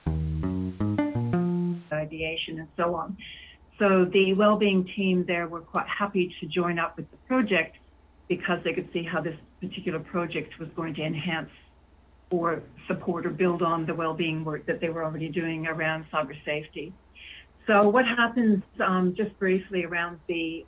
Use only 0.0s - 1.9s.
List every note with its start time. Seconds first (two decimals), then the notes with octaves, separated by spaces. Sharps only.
0.07 D#2
0.43 F#2
0.80 G#2
0.98 D4
1.15 A#2
1.33 F3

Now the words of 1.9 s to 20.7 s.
ideation, and so on. So the well-being team there were quite happy to join up with the project because they could see how this particular project was going to enhance or support or build on the well-being work that they were already doing around cyber safety. So what happens um, just briefly around the